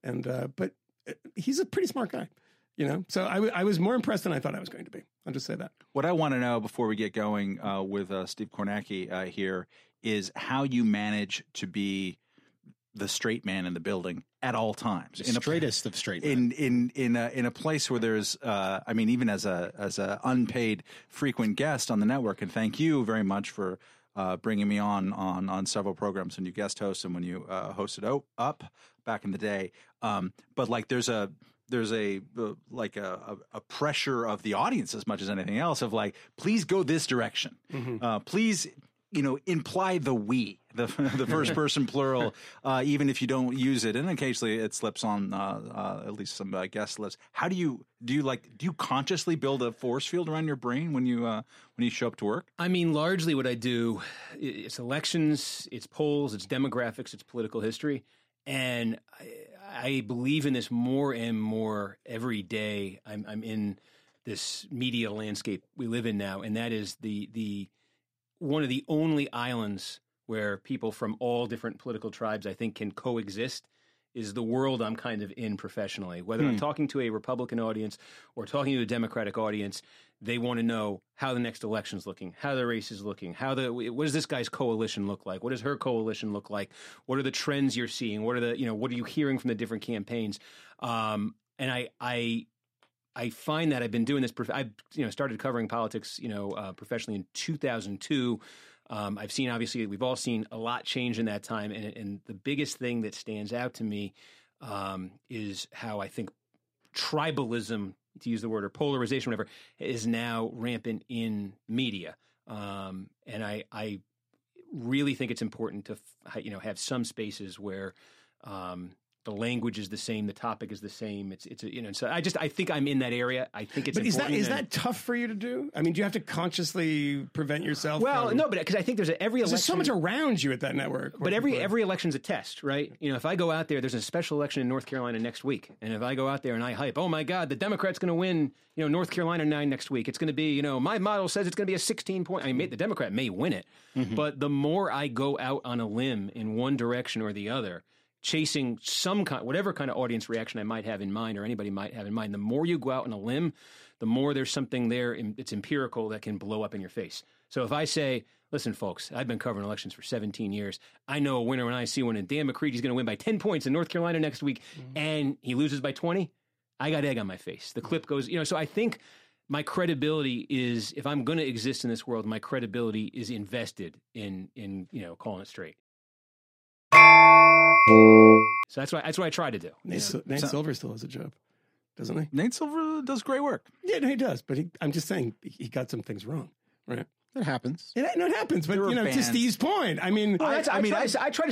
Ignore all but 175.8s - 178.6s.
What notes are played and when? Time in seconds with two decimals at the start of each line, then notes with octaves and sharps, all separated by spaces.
176.92 D#3 E3 A5 C#6 C7 D7
177.88 A2 C5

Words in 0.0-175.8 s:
And uh, but uh, he's a pretty smart guy. You know, so I, w- I was more impressed than I thought I was going to be. I'll just say that. What I want to know before we get going uh, with uh, Steve Kornacki here is how you manage to be the straight man in the building at all times. The straightest of straight men. in in in a, in a place where there's uh, I mean even as a as a unpaid frequent guest on the network and thank you very much for uh, bringing me on on on several programs when you guest host and when you uh, hosted o- up back in the day um, but like there's a there's a uh, like a, a, a pressure of the audience as much as anything else of like please go this direction uh, please you know imply the we the the first person plural uh, even if you don't use it and occasionally it slips on uh, uh, at least some uh, guest lists how do you do you like do you consciously build a force field around your brain when you uh, when you show up to work I mean, largely what I do, it's elections, it's polls, it's demographics, it's political history. And I, I believe in this more and more every day. I'm, I'm in this media landscape we live in now, and that is the the one of the only islands where people from all different political tribes, I think, can coexist. Is the world I'm kind of in professionally. Whether I'm talking to a Republican audience or talking to a Democratic audience, they want to know how the next election's looking, how the race is looking, how the what does this guy's coalition look like, what does her coalition look like, what are the trends you're seeing, what are the you know what are you hearing from the different campaigns, um, and I I I find that I've been doing this. I you know started covering politics you know uh, professionally in 2002. Um, I've seen obviously we've all seen a lot change in that time, and, and the biggest thing that stands out to me um, is how I think tribalism, to use the word, or polarization, whatever, is now rampant in media. Um, and I, I really think it's important to you know have some spaces where um, the language is the same, the topic is the same. It's it's a, you know. So I just I think I'm in that area. I think it's But is that is that tough for you to do? I mean, do you have to consciously prevent yourself? well? from, No, but because I think there's a, every election. there's so much around you at that network. But every every election's a test, right? You know, if I go out there, there's a special election in North Carolina next week, and if I go out there and I hype, oh my God, the Democrats going to win, you know, North Carolina nine next week. It's going to be, you know, my model says it's going to be a 16 point. I mean, the Democrat may win it, mm-hmm. but the more I go out on a limb in one direction or the other, chasing some kind, whatever kind of audience reaction I might have in mind or anybody might have in mind, the more you go out on a limb, the more there's something there. It's empirical that can blow up in your face. So if I say, listen, folks, I've been covering elections for 17 years. I know a winner when I see one, and Dan McCready's going to win by 10 points in North Carolina next week, mm-hmm. and he loses by 20. I got egg on my face. The clip goes, you know, so I think my credibility is if I'm going to exist in this world, my credibility is invested in in you know calling it straight.